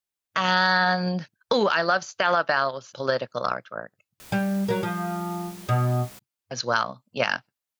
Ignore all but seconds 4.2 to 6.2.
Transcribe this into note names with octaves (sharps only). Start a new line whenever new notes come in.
G3
F#3 A#4
F3
B2